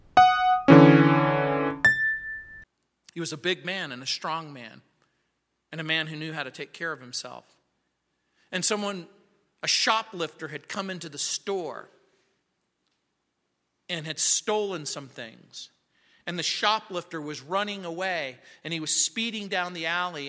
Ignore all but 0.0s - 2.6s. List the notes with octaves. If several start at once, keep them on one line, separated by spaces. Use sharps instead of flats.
F#5 D#6
D3 E3 C#4
A6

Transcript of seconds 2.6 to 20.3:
He was a big man and a strong man, and a man who knew how to take care of himself. And someone, a shoplifter, had come into the store and had stolen some things. And the shoplifter was running away and he was speeding down the alley.